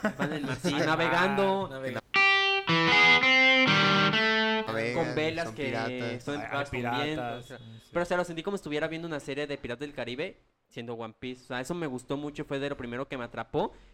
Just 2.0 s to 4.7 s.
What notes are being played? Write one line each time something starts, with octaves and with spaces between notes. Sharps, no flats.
G4
E3
B3 G#4
C4
D#3 G3
A3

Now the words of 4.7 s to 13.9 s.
navegan, con velas son que piratas. son con piratas, viento, o sea, sí. Pero o sea, lo sentí como si estuviera viendo una serie de Piratas del Caribe siendo One Piece. O sea, eso me gustó mucho, fue de lo primero que me atrapó.